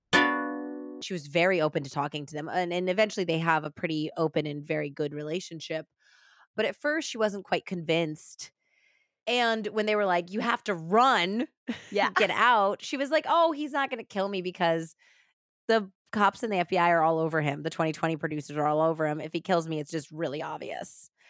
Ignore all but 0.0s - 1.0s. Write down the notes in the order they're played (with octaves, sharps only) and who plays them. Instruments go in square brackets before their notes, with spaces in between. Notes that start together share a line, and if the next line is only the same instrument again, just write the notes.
[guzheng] B3 D4 F#4 D5 F5 B5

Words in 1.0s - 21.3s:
She was very open to talking to them, and and eventually they have a pretty open and very good relationship. But at first, she wasn't quite convinced. And when they were like, "You have to run," Yeah. get out. She was like, "Oh, he's not going to kill me because the cops and the FBI are all over him. The 2020 producers are all over him. If he kills me, it's just really obvious.